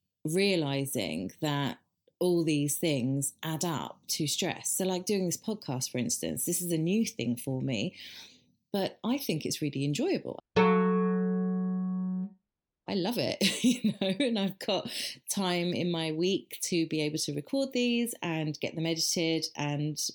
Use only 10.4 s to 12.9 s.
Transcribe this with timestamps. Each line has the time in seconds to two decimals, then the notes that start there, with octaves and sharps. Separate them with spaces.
10.56 F#3 A4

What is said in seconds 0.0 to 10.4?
realizing that all these things add up to stress. So, like doing this podcast, for instance, this is a new thing for me, but I think it's really enjoyable.